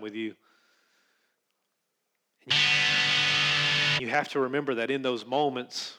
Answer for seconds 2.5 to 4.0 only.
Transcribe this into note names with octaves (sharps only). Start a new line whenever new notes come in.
D3 B3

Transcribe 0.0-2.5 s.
with you. And